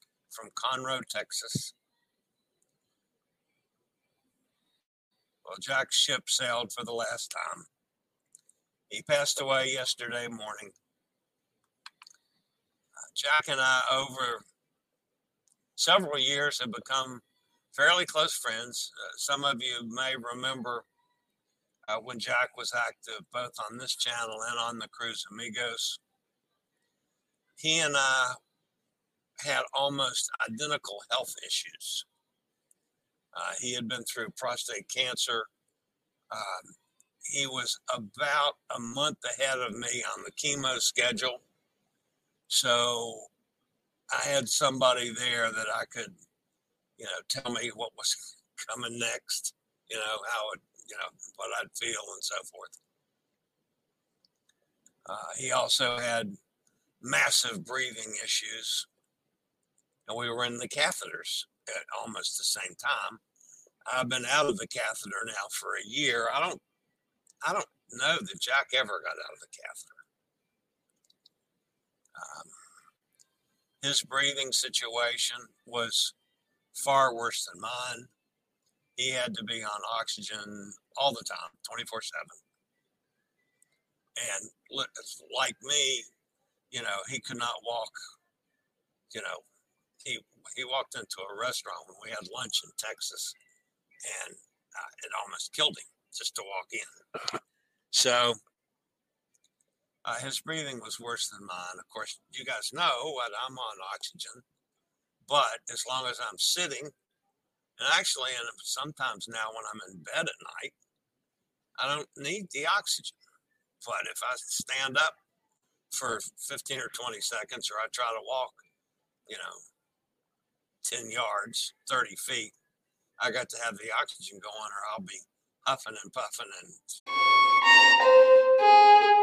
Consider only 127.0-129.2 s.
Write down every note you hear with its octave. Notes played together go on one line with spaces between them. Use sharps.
C#6
A#5
C5
G#4